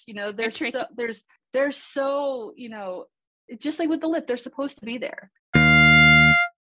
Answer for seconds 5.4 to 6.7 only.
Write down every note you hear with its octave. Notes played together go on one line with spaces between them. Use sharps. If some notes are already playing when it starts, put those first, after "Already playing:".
D#2 F5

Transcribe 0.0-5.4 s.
You know, they're, they're so there's they're so you know just like with the lip, they're supposed to be there.